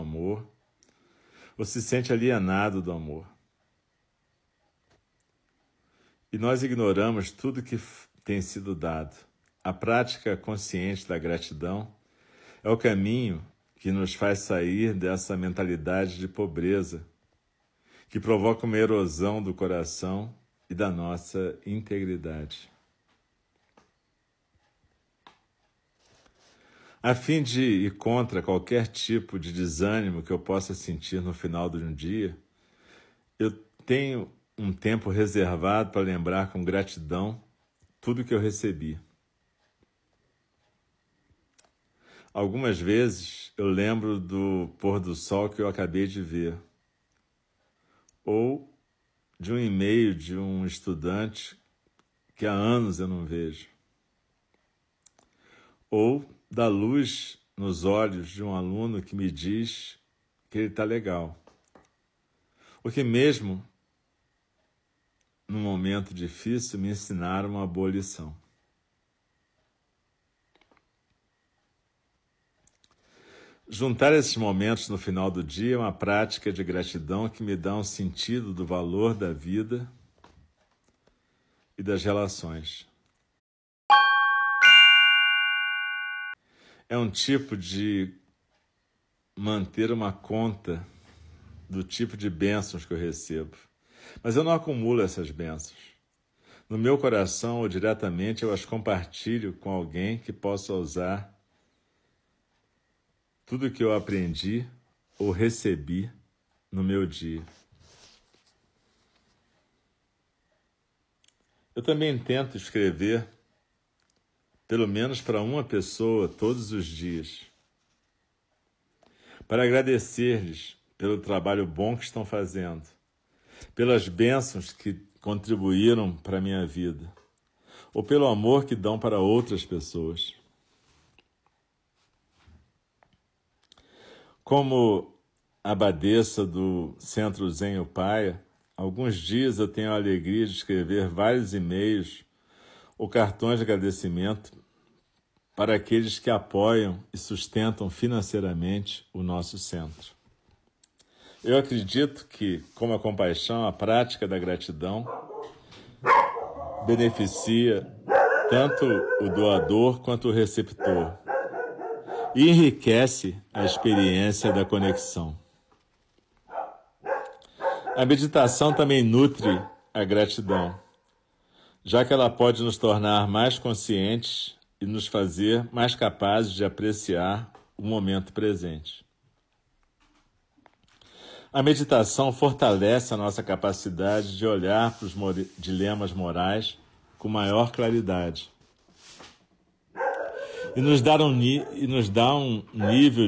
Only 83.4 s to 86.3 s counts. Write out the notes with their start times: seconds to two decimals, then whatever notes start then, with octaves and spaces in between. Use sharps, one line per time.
83.90 G#5 C#6 G6
84.62 F#6 C7 D7 F7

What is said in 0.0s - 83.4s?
amor, ou se sente alienado do amor. E nós ignoramos tudo que tem sido dado. A prática consciente da gratidão é o caminho que nos faz sair dessa mentalidade de pobreza, que provoca uma erosão do coração e da nossa integridade. A fim de ir contra qualquer tipo de desânimo que eu possa sentir no final de um dia, eu tenho um tempo reservado para lembrar com gratidão tudo que eu recebi. Algumas vezes eu lembro do pôr do sol que eu acabei de ver, ou de um e-mail de um estudante que há anos eu não vejo, ou da luz nos olhos de um aluno que me diz que ele está legal. O que mesmo num momento difícil me ensinaram uma boa lição. Juntar esses momentos no final do dia é uma prática de gratidão que me dá um sentido do valor da vida e das relações.